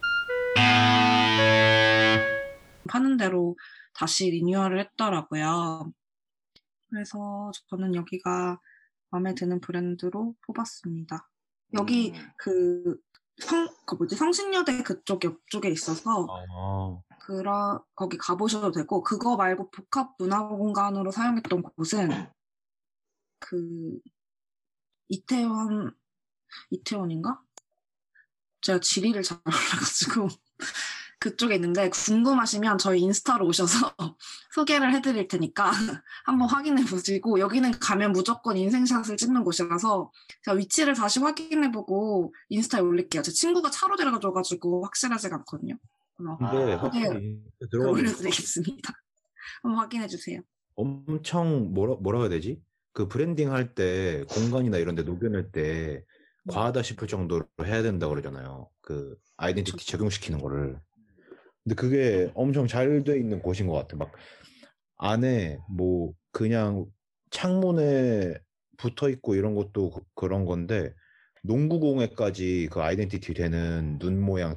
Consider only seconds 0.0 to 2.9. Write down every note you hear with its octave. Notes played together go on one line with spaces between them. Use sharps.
F6
B4
A2 B3
C#5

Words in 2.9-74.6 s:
파는 대로 다시 리뉴얼을 했더라고요. 그래서 저는 여기가 마음에 드는 브랜드로 뽑았습니다. 여기 음. 그 성, 그 뭐지, 성신여대 그쪽 옆쪽에 있어서, 아, 그러, 거기 가보셔도 되고, 그거 말고 복합 문화 공간으로 사용했던 곳은, 그, 이태원, 이태원인가? 제가 지리를 잘 몰라가지고, 그쪽에 있는데, 궁금하시면 저희 인스타로 오셔서 소개를 해드릴 테니까, 한번 확인해 보시고, 여기는 가면 무조건 인생샷을 찍는 곳이라서, 제가 위치를 다시 확인해 보고 인스타에 올릴게요. 제 친구가 차로 데려다 줘가지고 확실하지가 않거든요. 아, 확실히 그걸 들어가면 올려드리겠습니다. 한번 확인해 주세요. 엄청 뭐라 뭐라 해야 되지? 그 브랜딩 할때 공간이나 이런 데 녹여낼 때 과하다 싶을 정도로 해야 된다 그러잖아요. 그 identity 적용시키는 거를. 근데 그게 엄청 잘돼 있는 곳인 것 같아. 막 안에 뭐 그냥 창문에 붙어 있고 이런 것도 그- 그런 건데 농구공에까지 그 아이덴티티 되는 눈 모양